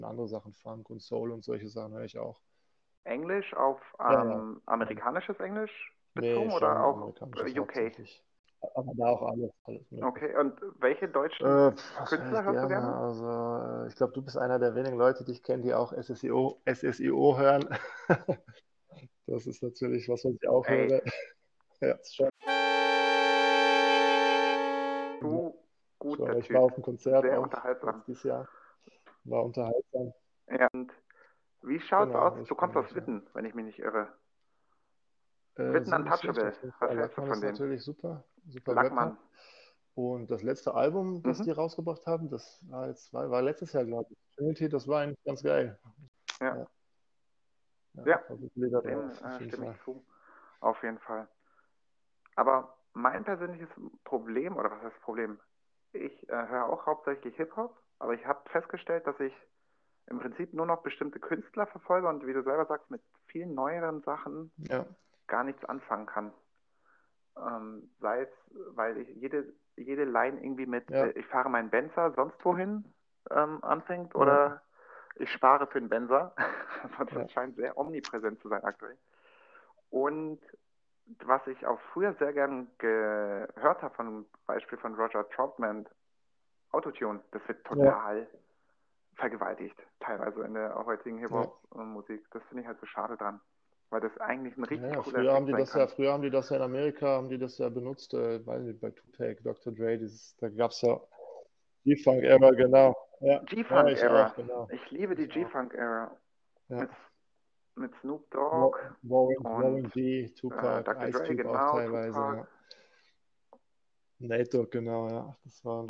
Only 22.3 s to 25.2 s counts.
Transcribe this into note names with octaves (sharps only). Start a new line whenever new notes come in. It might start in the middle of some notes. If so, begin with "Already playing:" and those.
C#4 A4 A#4 G5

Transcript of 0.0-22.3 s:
andere Sachen, Funk und Soul und solche Sachen höre ich auch. Englisch auf ähm, amerikanisches Englisch Nee, bezogen schon oder auch UK? Aber da auch alles, alles. Okay, und welche deutschen Äh, Künstler hörst du gerne? Also, äh, ich glaube, du bist einer der wenigen Leute, die ich kenne, die auch SSIO, SSIO hören. Das ist natürlich was, was ich auch Ey. höre. Ja, ist schon,